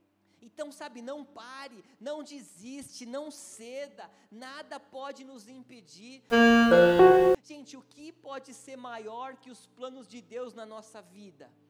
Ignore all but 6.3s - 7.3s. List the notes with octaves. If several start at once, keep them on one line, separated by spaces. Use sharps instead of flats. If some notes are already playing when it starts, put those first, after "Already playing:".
A#3
F3 C5
F#4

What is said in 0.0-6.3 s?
Então, sabe, não pare, não desiste, não ceda, nada pode nos impedir.